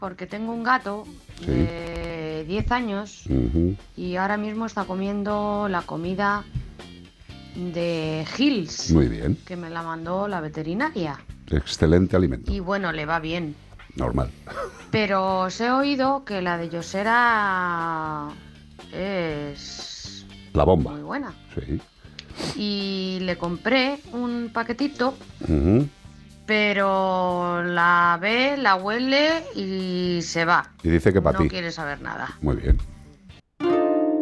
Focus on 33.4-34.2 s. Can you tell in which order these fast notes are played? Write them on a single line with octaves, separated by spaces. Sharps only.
D4 F4 C5 D#4 A4